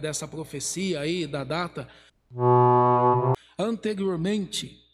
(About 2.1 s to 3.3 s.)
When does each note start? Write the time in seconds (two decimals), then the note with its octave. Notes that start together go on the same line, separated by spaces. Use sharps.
2.33 B2
3.15 C3